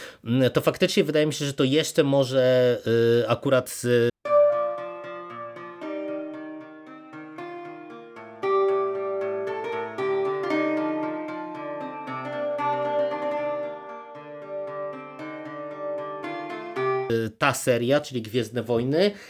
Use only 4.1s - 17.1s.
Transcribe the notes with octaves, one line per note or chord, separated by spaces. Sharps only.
A#2 D5
F3
F3
F3
A#2
F3
G3 D#4
D#3
D#3
D#3
C4
D#3
D#3 F4
D#3
A#3
A2
G3 G4
A2
G3
A2
A2 A4
A#4
A2
D3 G4
D3
F4
D3 D#4
F3
F3
F3
D3
C4
C3 C4
D4
A#3
C3 D4
C4
A#3 D4
C4
D#3 D4
C4
D4
C3
A#3
A#3
D3
G3
D3
C4
D3 D#4
D3
G3
D3
D#3 F4
A3 F4
C3 G4